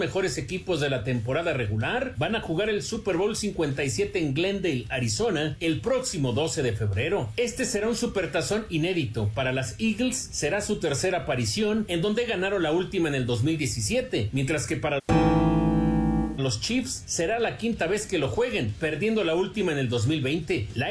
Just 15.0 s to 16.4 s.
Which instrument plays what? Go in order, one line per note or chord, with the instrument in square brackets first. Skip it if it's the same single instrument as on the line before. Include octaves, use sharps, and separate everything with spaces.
[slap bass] A1 A3 [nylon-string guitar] D#3 E3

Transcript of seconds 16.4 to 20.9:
los Chiefs será la quinta vez que lo jueguen, perdiendo la última en el 2020. La